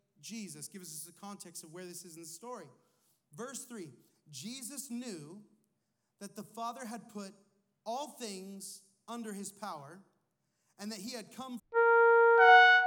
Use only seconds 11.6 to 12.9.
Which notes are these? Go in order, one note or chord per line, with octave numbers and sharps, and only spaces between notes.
A#4
F#5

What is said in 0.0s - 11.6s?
Jesus. Give us the context of where this is in the story. Verse 3 Jesus knew that the Father had put all things under his power and that he had come